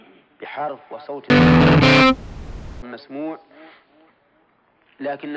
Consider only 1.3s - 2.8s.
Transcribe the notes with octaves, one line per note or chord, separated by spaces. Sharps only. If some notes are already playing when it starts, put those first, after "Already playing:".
Already playing: D3 B3
E2
D3
D3 C4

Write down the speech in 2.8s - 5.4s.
مسموع لكن